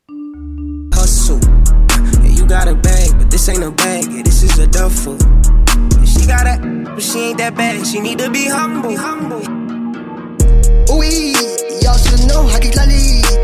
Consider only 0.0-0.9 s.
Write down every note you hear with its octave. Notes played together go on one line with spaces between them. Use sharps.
D4
D2
D4